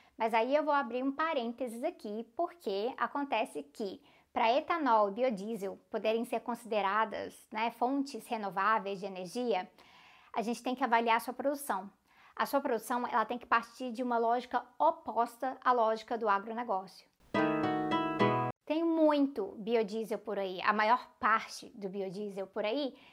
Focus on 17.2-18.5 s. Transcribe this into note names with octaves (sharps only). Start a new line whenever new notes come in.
D#3 A3 D#4 E4 E5
F#4 F#5
E4 E5
B2 G#3 B3 E4 E5